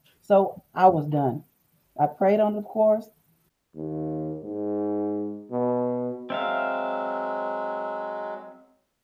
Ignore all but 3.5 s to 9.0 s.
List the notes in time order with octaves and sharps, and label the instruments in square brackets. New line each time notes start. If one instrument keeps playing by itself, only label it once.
[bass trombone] D#2
G#2
B2
[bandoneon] F#3 G#3 [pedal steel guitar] C4 E5 F5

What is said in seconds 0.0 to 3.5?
So I was done. I prayed on the course